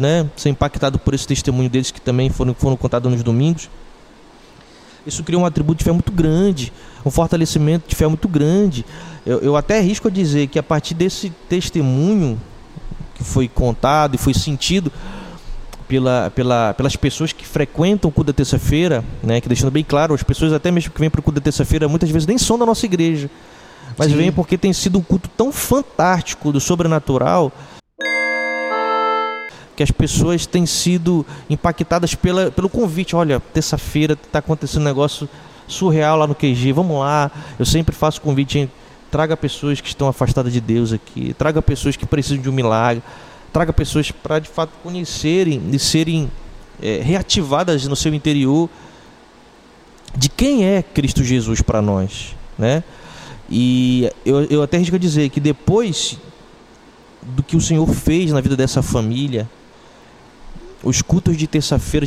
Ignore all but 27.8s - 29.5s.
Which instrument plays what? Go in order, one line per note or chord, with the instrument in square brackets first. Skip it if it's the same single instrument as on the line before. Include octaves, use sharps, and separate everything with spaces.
[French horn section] A#3 D#4 C5 [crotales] G#6 C7
[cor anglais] A4